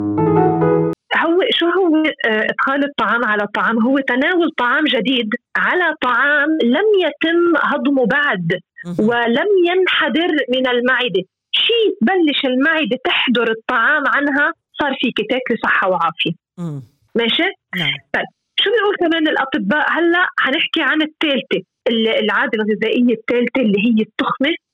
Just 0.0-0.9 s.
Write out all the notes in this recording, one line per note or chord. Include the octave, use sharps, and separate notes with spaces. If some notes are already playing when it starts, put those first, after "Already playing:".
Already playing: G#2
E3 A4
G#4
F#4 A4
E3
G#4 B4